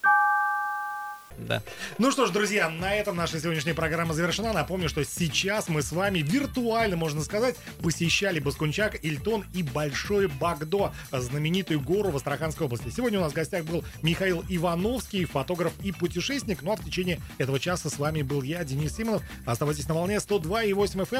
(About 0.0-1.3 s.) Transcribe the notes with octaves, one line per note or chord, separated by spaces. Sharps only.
G#5 D6 G6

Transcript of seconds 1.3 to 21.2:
Да. Ну что ж, друзья, на этом наша сегодняшняя программа завершена. Напомню, что сейчас мы с вами виртуально, можно сказать, посещали Баскунчак, Ильтон и Большой Багдо, знаменитую гору в Астраханской области. Сегодня у нас в гостях был Михаил Ивановский, фотограф и путешественник. Ну а в течение этого часа с вами был я, Денис Симонов. Оставайтесь на волне 102,8 FM.